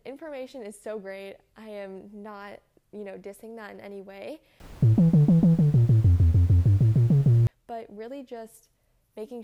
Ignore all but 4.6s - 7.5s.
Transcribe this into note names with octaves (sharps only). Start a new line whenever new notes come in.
A2
E3
D3
E3
E3
D3
A#2
A2
F2
E2
F2
F2
G2
A2
A#2
C#3
A#2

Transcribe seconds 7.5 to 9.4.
but really just making